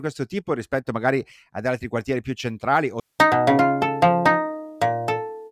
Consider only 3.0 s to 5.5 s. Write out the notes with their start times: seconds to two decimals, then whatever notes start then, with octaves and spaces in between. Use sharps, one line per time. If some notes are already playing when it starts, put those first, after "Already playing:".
3.20 D#4
3.32 B2
3.47 C#3
3.59 F4
3.82 A4
4.02 F3
4.25 D#4
4.81 A#2
5.08 A4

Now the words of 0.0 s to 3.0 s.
questo tipo rispetto magari ad altri quartieri più centrali o